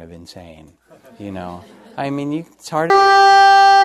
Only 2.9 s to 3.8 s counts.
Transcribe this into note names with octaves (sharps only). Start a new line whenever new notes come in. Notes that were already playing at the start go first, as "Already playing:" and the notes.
Already playing: G4